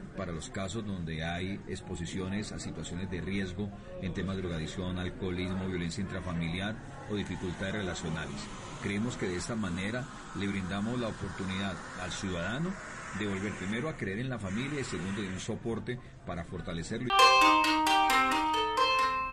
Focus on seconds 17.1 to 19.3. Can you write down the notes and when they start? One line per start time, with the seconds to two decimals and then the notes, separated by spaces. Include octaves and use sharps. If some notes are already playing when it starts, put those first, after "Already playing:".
Already playing: G4
17.19 C5
17.41 D#4
17.64 D#4
17.87 G4
18.10 C4
18.31 D#4
18.54 A4
18.77 C5
18.99 C4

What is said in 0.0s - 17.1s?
para los casos donde hay exposiciones a situaciones de riesgo en temas de drogadicción, alcoholismo, violencia intrafamiliar o dificultades relacionales. Creemos que de esta manera le brindamos la oportunidad al ciudadano de volver primero a creer en la familia y segundo de un soporte para fortalecerlo